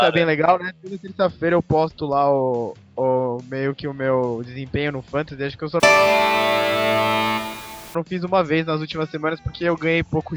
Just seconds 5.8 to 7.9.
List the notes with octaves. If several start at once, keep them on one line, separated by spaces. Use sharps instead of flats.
G3 E4 A4 D5 E5